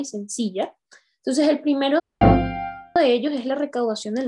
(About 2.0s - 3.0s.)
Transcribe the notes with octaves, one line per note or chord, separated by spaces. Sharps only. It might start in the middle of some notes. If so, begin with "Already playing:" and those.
A1 G#2 F3 A3 C4 F5 G5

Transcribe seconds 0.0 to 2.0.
sencilla. Entonces, el primero